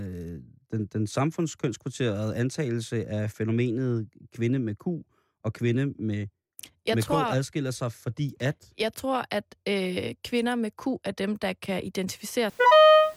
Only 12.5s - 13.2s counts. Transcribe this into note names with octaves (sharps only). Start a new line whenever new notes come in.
B4
B5
D#5